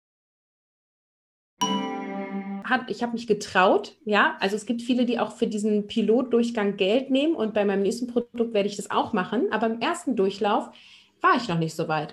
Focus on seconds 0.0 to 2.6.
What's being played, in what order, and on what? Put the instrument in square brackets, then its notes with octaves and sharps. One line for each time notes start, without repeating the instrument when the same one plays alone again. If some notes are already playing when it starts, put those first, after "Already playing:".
[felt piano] D3 A3 C4 [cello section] G3 [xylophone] B5